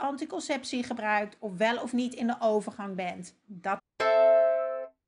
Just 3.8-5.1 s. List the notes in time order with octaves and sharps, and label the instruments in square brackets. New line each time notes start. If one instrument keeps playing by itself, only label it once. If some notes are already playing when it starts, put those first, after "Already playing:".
[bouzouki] C4 A4 E5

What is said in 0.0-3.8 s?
anticonceptie gebruikt, of wel of niet in de overgang bent, dat